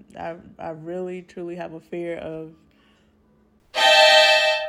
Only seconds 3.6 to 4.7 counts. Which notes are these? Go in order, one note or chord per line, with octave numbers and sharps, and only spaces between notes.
D#5 E5 G5 A5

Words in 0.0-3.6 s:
I, I, I really truly have a fear of